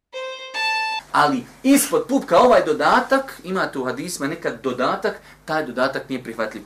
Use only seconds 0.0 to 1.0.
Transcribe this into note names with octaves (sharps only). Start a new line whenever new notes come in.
C5
A5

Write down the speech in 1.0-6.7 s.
Ali ispod pupka ovaj dodatak, imate u hadisma nekad dodatak, taj dodatak nije prihvatljiv.